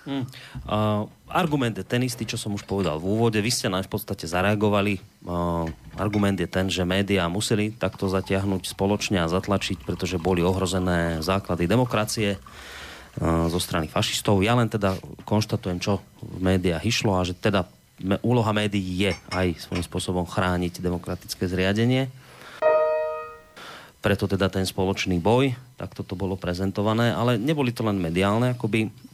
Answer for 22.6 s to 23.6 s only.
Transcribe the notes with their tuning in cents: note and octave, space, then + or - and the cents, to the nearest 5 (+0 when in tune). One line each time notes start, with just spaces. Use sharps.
A#4 +5 D#5 +0